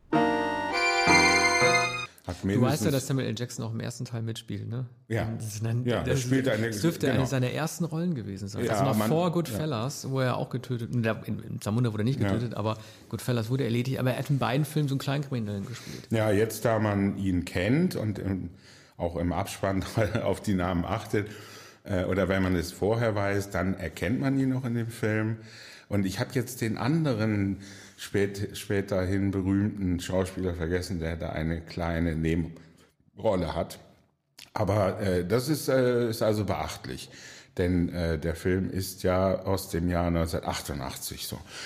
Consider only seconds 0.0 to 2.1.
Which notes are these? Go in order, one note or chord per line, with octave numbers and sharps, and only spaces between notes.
F#2 D#3 A#3 D4 A#5
F4 G4 B4 C6 D7
F2 D#3 C7
B2 F3 D#6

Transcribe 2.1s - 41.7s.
Hat Du weißt ja, dass Samuel L. Jackson auch im ersten Teil mitspielt, ne? Ja. Das, ein, Ja, das, er spielt eine- das dürfte genau. eine seiner ersten Rollen gewesen sein. Ja, also noch man- vor Goodfellas, wo er auch getötet, in, in Zamunda wurde er nicht Ja. getötet, aber Goodfellas wurde erledigt, aber er hat in beiden Filmen so einen Kleinkriminellen gespielt. Ja, jetzt da man ihn kennt und ähm, auch im Abspann auf die Namen achtet, äh, oder wenn man es vorher weiß, dann erkennt man ihn noch in dem Film. Und ich habe jetzt den anderen spät, späterhin berühmten Schauspieler vergessen, der da eine kleine Nebenrolle hat. Aber äh, das ist, äh, ist also beachtlich. Denn äh, der Film ist ja aus dem Jahr 1988 so.